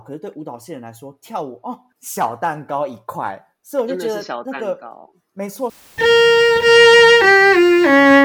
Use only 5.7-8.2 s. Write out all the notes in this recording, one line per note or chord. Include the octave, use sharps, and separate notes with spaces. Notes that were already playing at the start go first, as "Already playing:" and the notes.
A#4
A#4
G4
F4
C#4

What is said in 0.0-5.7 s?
可是对舞蹈系人来说，跳舞哦，小蛋糕一块。所以我就觉得那个没错。